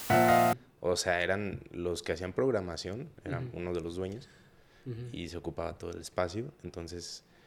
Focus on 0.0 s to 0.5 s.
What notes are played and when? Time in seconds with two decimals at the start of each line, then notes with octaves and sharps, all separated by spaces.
0.10 A#2 F3 E5 F#5
0.28 D#5 F5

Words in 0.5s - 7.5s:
o sea, eran los que hacían programación, eran uno de los dueños, y se ocupaba todo el espacio. Entonces,